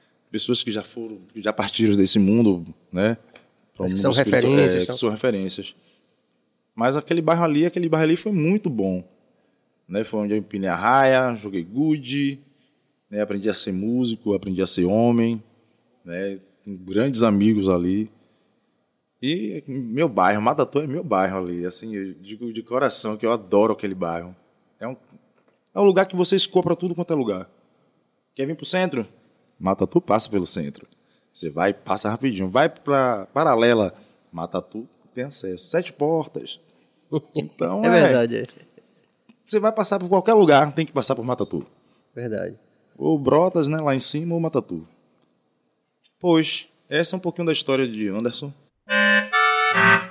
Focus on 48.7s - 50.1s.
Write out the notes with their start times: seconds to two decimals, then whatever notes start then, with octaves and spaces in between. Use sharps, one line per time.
48.89 G#3 C5 D5 A6
49.32 A4 F#5 D6 F6 A6
49.73 A2 F3 F#3 A3 G4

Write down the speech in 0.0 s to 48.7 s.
Pessoas que já foram, que já partiram desse mundo, né? Um mundo são referências, É, então. são referências. Mas aquele bairro ali, aquele bairro ali foi muito bom. Né? Foi onde eu empinei a raia, joguei good, né? aprendi a ser músico, aprendi a ser homem, né? com grandes amigos ali. E meu bairro, Matatu é meu bairro ali. Assim, eu digo de coração que eu adoro aquele bairro. É um, é um lugar que você escoa pra tudo quanto é lugar. Quer vir pro centro? Matatu passa pelo centro. Você vai, passa rapidinho. Vai pra paralela, mata tudo, tem acesso. Sete portas. Então É verdade, é Você vai passar por qualquer lugar, tem que passar por Matatu. verdade. Ou Brotas, né, lá em cima, ou Matatu. Pois, essa é um pouquinho da história de Anderson